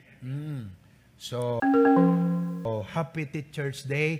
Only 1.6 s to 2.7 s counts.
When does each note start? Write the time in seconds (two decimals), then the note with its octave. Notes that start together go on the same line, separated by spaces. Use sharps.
1.62 C#4
1.74 A#4
1.85 C#4
1.96 F3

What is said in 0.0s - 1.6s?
Mm. So,